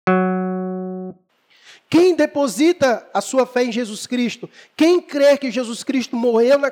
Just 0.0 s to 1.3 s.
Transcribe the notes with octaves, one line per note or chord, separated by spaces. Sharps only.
F#3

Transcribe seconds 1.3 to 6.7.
Quem deposita a sua fé em Jesus Cristo, quem crê que Jesus Cristo morreu na